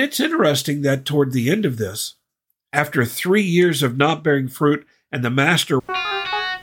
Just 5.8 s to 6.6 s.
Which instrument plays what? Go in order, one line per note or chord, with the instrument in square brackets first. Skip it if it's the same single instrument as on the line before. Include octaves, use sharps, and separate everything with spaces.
[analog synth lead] F#4
[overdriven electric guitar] F4
[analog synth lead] G#4
G4
[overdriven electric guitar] F#4
[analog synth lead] G#4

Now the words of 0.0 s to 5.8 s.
it's interesting that toward the end of this, after three years of not bearing fruit and the master